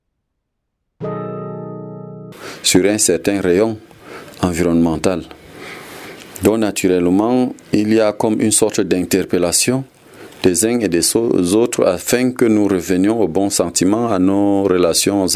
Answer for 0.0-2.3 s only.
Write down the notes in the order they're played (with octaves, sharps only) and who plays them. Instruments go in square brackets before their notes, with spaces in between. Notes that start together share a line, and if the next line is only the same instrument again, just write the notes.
[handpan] B2 D#3 F#3 G#4 A4 D#5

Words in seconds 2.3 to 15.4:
sur un certain rayon environnemental. Donc naturellement, il y a comme une sorte d'interpellation des uns et des autres afin que nous revenions au bon sentiment à nos relations